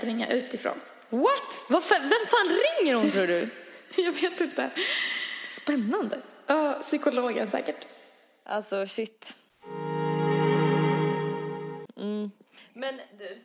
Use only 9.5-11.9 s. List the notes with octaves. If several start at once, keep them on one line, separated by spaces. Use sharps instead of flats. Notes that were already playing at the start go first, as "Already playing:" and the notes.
D#3 F#3 C4 G#4 A#4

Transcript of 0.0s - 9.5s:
ringa utifrån. What? Vad fan, vem fan ringer hon tror du? Jag vet inte. Spännande. Ja, psykologen säkert. Alltså shit.